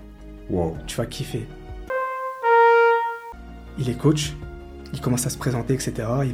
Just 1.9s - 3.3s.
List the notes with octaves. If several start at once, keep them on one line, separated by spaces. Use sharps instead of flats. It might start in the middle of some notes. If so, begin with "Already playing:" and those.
Already playing: C5
A#4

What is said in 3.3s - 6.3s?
Il est coach. Il commence à se présenter, etc. Il